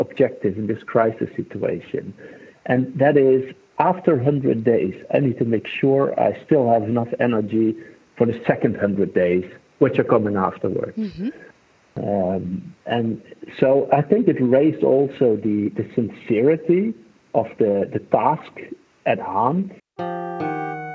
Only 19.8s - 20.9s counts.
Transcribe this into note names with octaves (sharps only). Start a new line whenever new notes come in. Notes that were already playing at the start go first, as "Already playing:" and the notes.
F3 G4
D#3 F#5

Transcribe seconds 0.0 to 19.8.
objective in this crisis situation. And that is after 100 days, I need to make sure I still have enough energy for the second 100 days, which are coming afterwards. Mm-hmm. Um, and so I think it raised also the, the sincerity of the, the task at hand